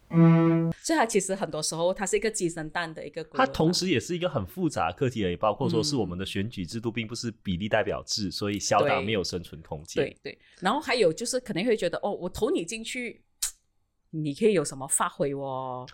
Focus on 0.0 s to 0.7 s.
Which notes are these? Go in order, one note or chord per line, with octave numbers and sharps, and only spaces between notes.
E3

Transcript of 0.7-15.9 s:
所以他其实很多时候他是一个鸡生蛋的一个。他同时也是一个很复杂的课题，也包括说是我们的选举制度并不是比例代表制，所以小党没有生存空间。对对。然后还有就是可能会觉得哦，我投你进去，你可以有什么发挥哦？